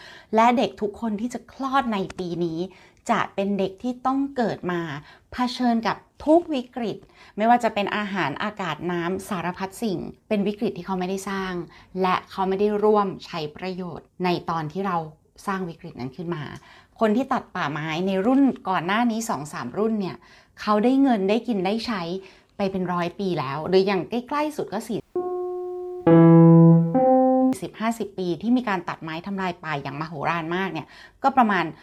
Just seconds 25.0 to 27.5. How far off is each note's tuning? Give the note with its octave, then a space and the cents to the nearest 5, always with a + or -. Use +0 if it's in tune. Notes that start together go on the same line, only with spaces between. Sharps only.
F#4 -45
E3 +10
C4 -15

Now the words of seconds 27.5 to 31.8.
40-50 ปี ที่มีการตัดไม้ทำลายป่าอย่างมโหฬารมากเนี่ย ก็ประมาณ